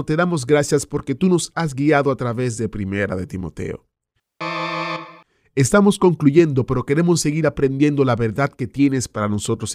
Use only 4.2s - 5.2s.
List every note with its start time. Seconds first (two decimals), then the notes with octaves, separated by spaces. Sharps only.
4.41 E3 C5 D#5 A5 C#6 D6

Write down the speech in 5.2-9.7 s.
Estamos concluyendo, pero queremos seguir aprendiendo la verdad que tienes para nosotros